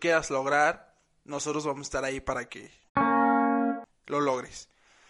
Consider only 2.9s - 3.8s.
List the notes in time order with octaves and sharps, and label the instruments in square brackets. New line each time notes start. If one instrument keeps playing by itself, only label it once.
[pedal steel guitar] A#3 C#4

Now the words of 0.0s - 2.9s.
quieras lograr, nosotros vamos a estar ahí para que